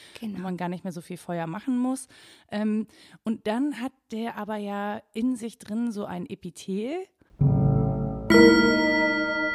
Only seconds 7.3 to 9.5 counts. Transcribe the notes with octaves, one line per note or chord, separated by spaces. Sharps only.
A1 C#3 F#3 C4
G#3 A#3 D#4 E4 A#4 F6 B6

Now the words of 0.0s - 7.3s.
genau. wo man gar nicht mehr so viel Feuer machen muss. Ähm, und dann hat der aber ja in sich drin so ein Epithel,